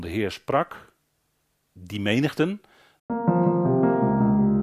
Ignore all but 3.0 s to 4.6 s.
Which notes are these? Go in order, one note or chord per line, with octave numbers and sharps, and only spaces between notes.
A#3
F3
F3
C3
A#3
C#2
C#2
G3